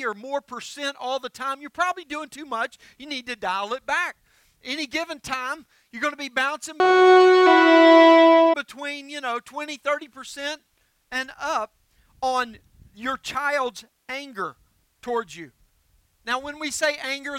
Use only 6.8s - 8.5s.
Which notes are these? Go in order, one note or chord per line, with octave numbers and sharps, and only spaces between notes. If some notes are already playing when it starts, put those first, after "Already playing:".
Already playing: F#4
E4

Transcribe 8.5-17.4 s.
between, you know, 20, 30% and up on your child's anger towards you. Now, when we say anger,